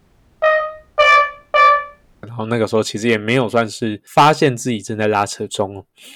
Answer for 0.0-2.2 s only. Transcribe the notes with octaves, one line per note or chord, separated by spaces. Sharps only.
D#5
D5
D5